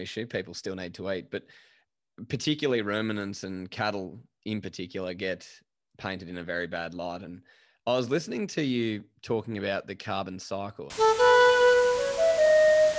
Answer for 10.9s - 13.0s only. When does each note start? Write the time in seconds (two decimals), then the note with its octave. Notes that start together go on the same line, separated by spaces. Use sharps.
10.98 A4
11.18 B4
11.97 C#5
12.17 E5
12.37 D#5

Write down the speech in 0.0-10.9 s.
issue. People still need to eat, but particularly ruminants and cattle in particular get painted in a very bad light. And I was listening to you talking about the carbon cycle.